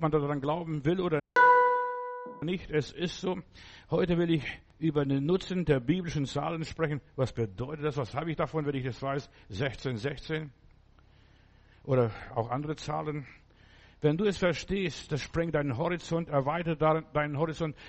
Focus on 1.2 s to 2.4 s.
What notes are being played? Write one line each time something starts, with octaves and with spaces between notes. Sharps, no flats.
B4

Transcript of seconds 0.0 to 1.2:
man daran glauben will oder